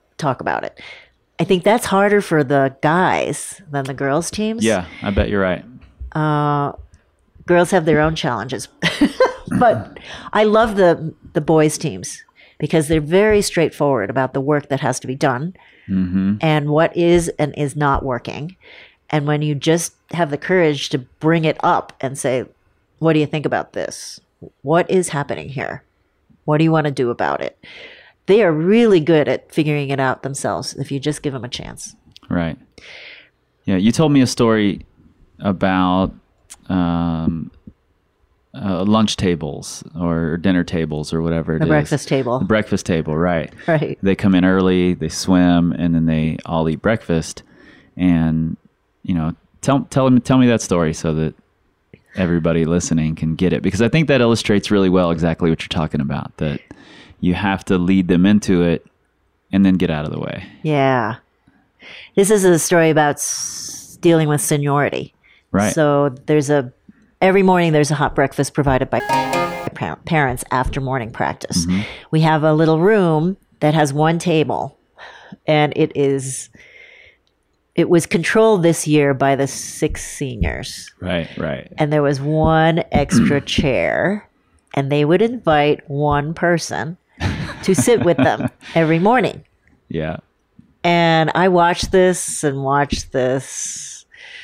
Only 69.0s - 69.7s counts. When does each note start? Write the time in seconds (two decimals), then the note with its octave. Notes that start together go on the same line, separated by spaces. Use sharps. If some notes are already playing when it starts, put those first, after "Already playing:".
Already playing: G#4
69.09 C4 D#4
69.33 F3